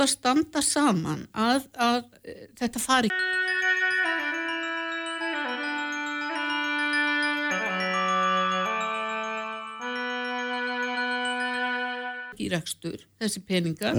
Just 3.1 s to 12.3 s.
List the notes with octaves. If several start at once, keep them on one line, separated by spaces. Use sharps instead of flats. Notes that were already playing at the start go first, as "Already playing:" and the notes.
Already playing: F#4
F#6
F#6
A6
D7
D7
A6
E4 B5
D4 D7
E4 D7
B5
E6
B5
E6
F#7
E4 A5
D4 E6
B3 B6
D4
A5
E6
D7
E6
A5
E4
D4 B5
B5
D7
A6
A6
B5
A6
D7
F#3 D7
A3
F#3 D7
B6
D6
D6
D6
D6
D6
A3 D7
E6
F#7
E6
D7
E6
F#7
F#7
B3 D7
B6
D7
B6
D7
F#6
F#6
D7
B3 F#6
F#6
F#7
A6
F#6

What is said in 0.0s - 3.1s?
að standa saman að, að eh, þetta fari